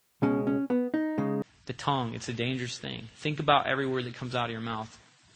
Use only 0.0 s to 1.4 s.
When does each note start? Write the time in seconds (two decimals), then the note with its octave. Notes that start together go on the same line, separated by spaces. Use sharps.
0.22 C#2 B2 G#3 C#4
0.47 C#4
0.70 B3
0.94 D#4
1.18 C#3 G#3